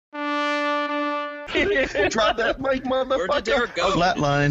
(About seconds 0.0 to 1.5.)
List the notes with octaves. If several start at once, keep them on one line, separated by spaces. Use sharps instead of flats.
D4
D4